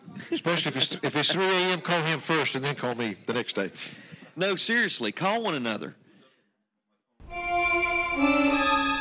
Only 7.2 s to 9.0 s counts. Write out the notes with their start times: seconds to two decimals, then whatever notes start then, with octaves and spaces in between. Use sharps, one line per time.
7.32 F4 F5 D7
8.16 C#4 D4 D6 E6
8.51 A5 D#6 G#6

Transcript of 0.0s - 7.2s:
Especially if it's, if it's 3 a.m., call him first and then call me the next day. No, seriously, call one another.